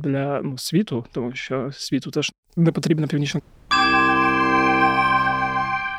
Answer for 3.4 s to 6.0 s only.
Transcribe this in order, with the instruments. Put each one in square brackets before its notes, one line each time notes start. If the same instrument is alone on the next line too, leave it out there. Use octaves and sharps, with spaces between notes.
[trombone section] C2 [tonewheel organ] G5 [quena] C6 [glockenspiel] D6 G#6 E7